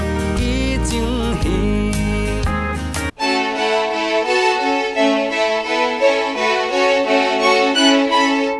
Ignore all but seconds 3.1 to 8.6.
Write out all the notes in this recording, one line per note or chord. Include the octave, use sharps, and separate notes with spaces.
A3 C#4 F#4 A4 A5
A3 E4 A4 F#5
A3 E4 A4
B3 F#4 A4 A5
C#4 A4
A3 C#4 A4 E5
A3 E4 A4 E5
B3 E4 A4 B4
C#4 E4 A4 C#5
A3 F#4 A4 B4
C#4 F#4 A4 C#5
A3 C#4 F#4 A4
C#4 F#4 A4 C#6
C#4 E4 A4 F#6
C#4 A4 B5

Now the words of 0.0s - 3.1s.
ki chin hi